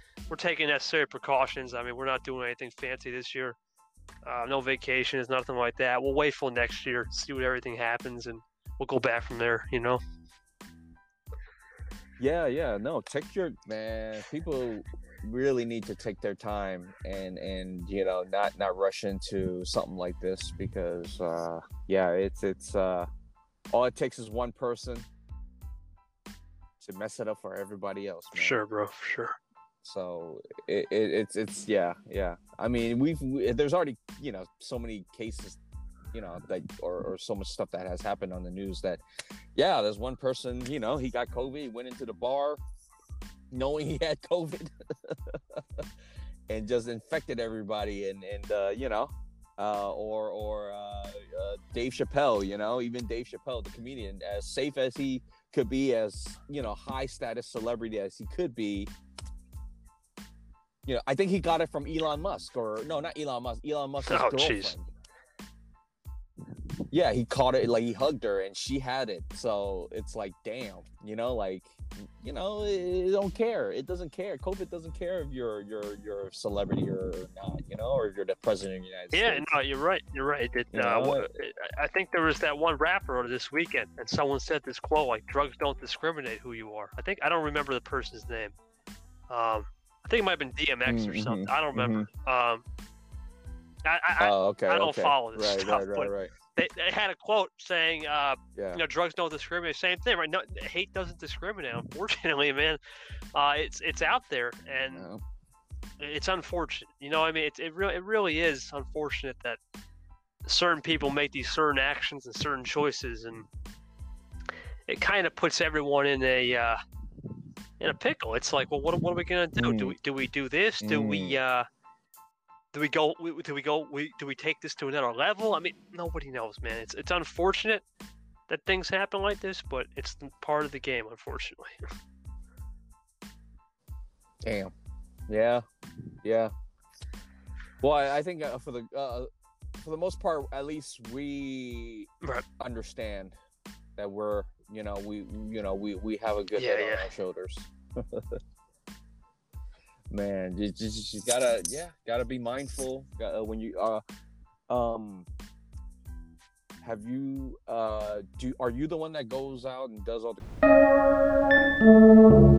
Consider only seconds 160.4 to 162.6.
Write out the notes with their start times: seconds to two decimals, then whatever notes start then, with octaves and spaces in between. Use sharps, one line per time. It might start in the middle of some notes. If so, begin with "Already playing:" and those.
160.63 C#4 D#5
161.51 A6
161.81 A3
162.30 C#2